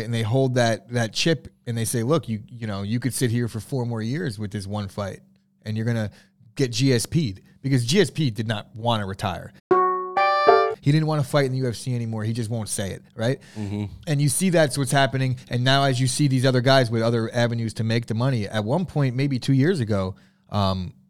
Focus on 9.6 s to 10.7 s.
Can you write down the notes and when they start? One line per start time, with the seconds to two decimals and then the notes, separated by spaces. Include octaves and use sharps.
9.71 F#4
10.17 D5 G5
10.47 G4 A4 F5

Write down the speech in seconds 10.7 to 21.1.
He didn't want to fight in the UFC anymore. He just won't say it, right? And you see that's what's happening. And now as you see these other guys with other avenues to make the money, at one point, maybe two years ago. Um,